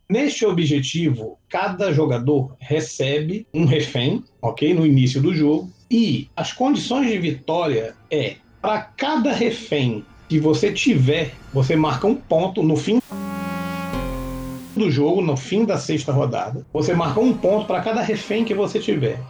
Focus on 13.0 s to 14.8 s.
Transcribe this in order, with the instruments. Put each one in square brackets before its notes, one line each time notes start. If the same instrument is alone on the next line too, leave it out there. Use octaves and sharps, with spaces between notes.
[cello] F2 F3 [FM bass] G3 [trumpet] C#4
[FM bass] F1 [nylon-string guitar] C3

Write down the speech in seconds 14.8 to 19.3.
do jogo, no fim da sexta rodada. Você marca um ponto para cada refém que você tiver.